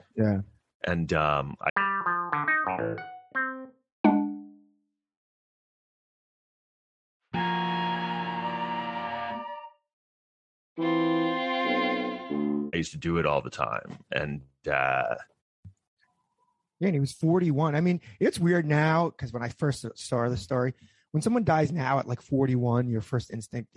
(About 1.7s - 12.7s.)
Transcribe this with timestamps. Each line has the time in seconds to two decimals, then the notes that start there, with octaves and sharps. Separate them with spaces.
1.76 G3
2.06 F3
2.32 D3
2.48 D#4
2.67 F#2
2.79 A1
2.98 F#5
3.35 C4
4.04 G#3 D4 F#5
7.34 F3 A#3 F#4 G#5 A#5
8.42 D5
10.78 E3 C4 F4
11.65 B1
12.30 D2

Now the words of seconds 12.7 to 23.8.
used to do it all the time and uh Yeah, and he was 41. I mean, it's weird now because when I first saw the story, when someone dies now at like 41, your first instinct